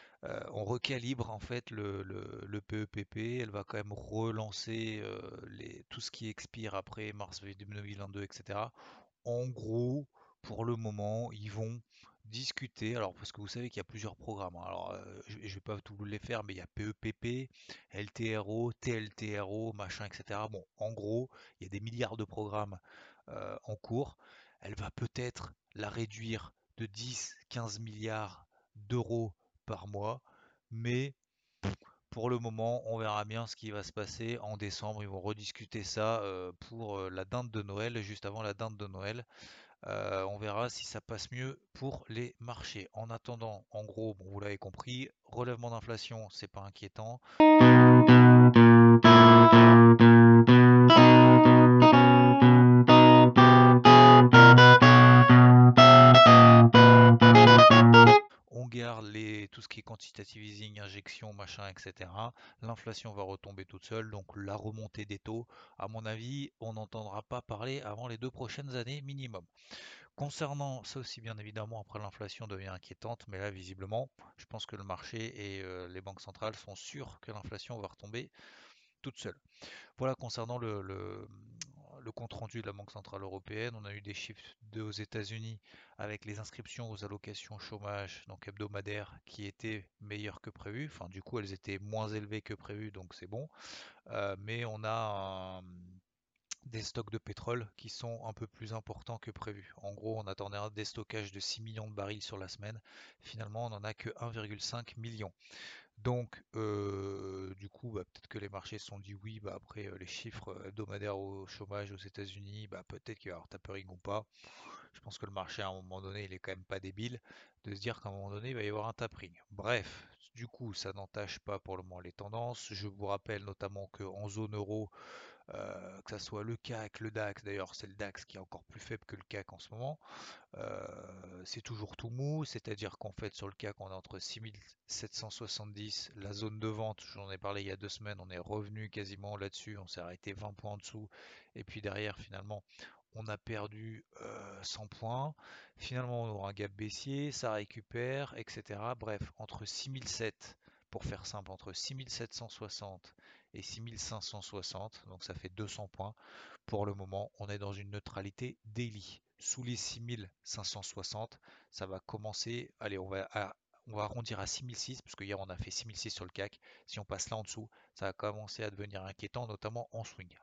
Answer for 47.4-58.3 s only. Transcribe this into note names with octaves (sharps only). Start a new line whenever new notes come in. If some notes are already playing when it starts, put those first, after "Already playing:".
Already playing: D#4
B2
B2
A#2
A#2 E4
A#2
A#2
B2
E4
B2 D#4
B2
D#4
B2 C#4
B2
B2 D#4
B2 G4
B2 G#4
B2 A#4
B4
B2 C#5
B2
B2 E5
E5
A#2 D#5
A#2 B4
A#2 B4
G#4
B4
D#5
A#2 C#5
A#4
G#4